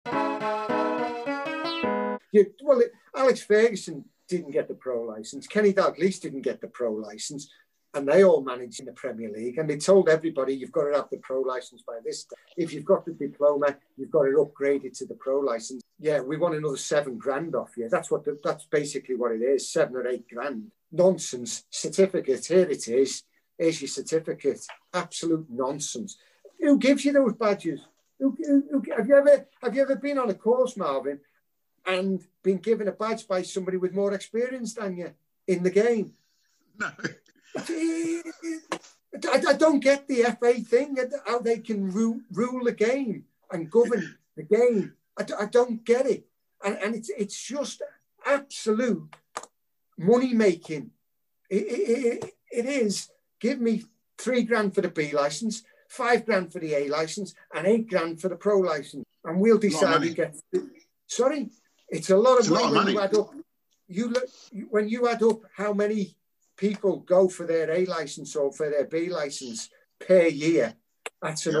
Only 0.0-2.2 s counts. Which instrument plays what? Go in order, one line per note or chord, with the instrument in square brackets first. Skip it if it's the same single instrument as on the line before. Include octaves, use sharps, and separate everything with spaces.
[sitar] A#3
[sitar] G#3 [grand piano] C#4 E4
[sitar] G#3
[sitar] G#3 [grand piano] B3 D#4
[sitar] A#3
C#4
D#4
E4
[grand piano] G#3 B3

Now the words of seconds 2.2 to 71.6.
You, well, Alex Ferguson didn't get the pro license. Kenny Dalglish didn't get the pro license. And they all managed in the Premier League. And they told everybody, you've got to have the pro license by this. Day. If you've got the diploma, you've got it upgraded to the pro license. Yeah, we want another seven grand off you. That's what the, that's basically what it is, seven or eight grand. Nonsense. Certificate, here it is. Here's your certificate. Absolute nonsense. Who gives you those badges? Who, who, who, have you ever have you ever been on a course, Marvin, and been given a badge by somebody with more experience than you in the game. No. I, I, don't get the FA thing, how they can rule, rule the game and govern the game. I, I don't get it. And, and it's, it's just absolute money making. It, it, it is. Give me three grand for the B license, five grand for the A license, and eight grand for the pro license. And we'll decide who gets. Sorry? It's a lot of, money, lot of money when you add up. You look when you add up how many people go for their A license or for their B license per year. That's an yeah.